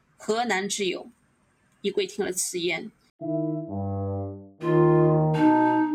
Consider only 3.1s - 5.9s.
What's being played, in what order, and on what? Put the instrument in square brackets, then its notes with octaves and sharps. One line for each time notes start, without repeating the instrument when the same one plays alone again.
[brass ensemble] D#3 E4 E5
G2
[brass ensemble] D#2 D#3 [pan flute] F4
[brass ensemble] B2 D#5 A5 [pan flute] D#4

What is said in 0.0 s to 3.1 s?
何难之有？一贵听了此言，